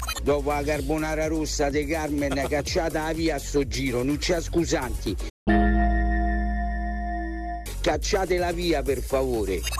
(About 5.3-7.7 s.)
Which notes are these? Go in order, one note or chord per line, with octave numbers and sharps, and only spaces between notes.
A1 G#3 E4 F5 A6 A#6